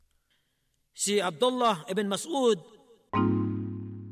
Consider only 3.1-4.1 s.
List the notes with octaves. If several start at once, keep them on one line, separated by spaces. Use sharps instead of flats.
G#2 G3 A#3 C4 D#4 F4